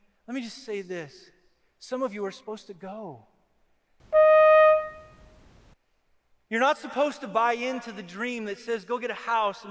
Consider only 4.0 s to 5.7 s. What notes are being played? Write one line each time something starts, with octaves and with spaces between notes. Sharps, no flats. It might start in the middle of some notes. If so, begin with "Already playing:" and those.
D#5